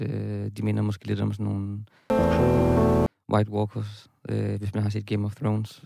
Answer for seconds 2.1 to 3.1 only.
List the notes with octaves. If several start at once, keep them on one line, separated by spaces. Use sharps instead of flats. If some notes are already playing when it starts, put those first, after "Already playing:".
Already playing: A3 C4
E2
B2
E2
A3